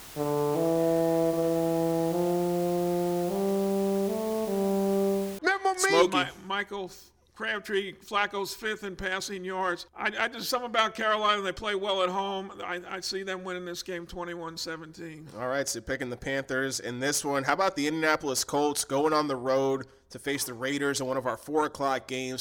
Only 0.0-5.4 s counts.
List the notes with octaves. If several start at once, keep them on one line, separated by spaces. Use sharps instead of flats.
D3
E3
E3
F3
G3
A3
G3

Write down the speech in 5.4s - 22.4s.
Remember me? My, Michael Crabtree, Flacco's fifth in passing yards. I, I just something about Carolina. They play well at home. I, I see them winning this game 21-17. All right, so picking the Panthers in this one. How about the Indianapolis Colts going on the road to face the Raiders in one of our four o'clock games?